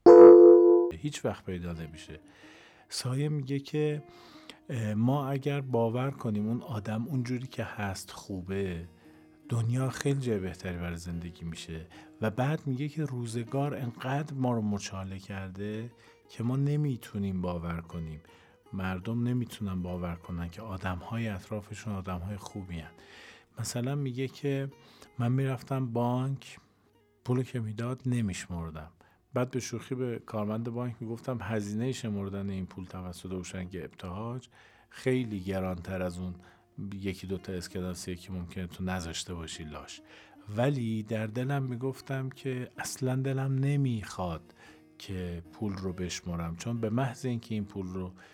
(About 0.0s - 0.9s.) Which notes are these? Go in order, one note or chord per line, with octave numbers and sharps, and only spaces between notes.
F4 A4 B4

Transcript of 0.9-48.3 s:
هیچ وقت پیدا نمیشه. سایه میگه که ما اگر باور کنیم اون آدم اون جوری که هست خوبه دنیا خیلی جای بهتری برای زندگی میشه. و بعد میگه که روزگار انقدر ما رو مچاله کرده که ما نمی‌تونیم باور کنیم. مردم نمی‌تونن باور کنن که آدم های اطرافشون آدم های خوبی هن. مثلا میگه که من می‌رفتم بانک پولو که می‌داد نمیشمردم بعد به شوخی به کارمند بانک می‌گفتم هزینه شمردن این پول توسط هوشنگ ابتهاج خیلی گرانتر از اون یکی دوتا اسکناسیه که ممکنه تو نذاشته باشی لاش ولی در دلم می‌گفتم که اصلا دلم نمی‌خواد که پول رو بشمرم چون به محض اینکه این پول رو